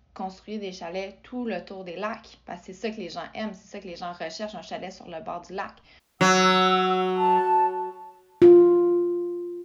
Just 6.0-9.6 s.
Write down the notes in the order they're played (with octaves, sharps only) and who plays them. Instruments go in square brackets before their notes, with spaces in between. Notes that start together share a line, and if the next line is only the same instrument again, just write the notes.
[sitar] F#3 [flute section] F#5 E6
[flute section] A5
[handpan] F4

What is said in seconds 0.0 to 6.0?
construit des chalets tout le tour des lacs parce que c'est ça que les gens aiment, c'est ça que les gens recherchent, un chalet sur le bord du lac.